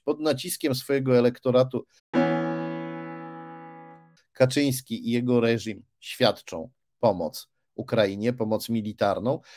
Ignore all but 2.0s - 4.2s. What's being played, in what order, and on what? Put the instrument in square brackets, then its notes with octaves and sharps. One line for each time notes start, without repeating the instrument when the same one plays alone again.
[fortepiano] E3 B3 C#4